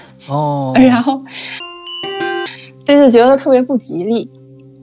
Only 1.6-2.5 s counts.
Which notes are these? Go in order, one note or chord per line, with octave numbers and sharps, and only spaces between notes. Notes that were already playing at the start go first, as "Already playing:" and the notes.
Already playing: F4 F7
F#7
G4
F4 G6